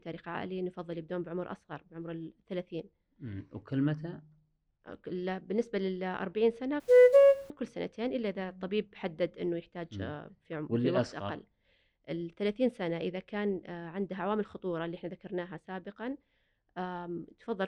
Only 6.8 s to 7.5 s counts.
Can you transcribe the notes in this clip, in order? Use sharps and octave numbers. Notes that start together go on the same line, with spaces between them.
B4
C#5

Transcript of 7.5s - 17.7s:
كل سنتين إلا إذا الطبيب حدد إنه يحتاج. آه، في عم واللي في وقت أصغر؟ أقل. ال30 سنة إذا كان آآ عندها عوامل خطورة اللي إحنا ذكرناها سابقًا، تُفضّل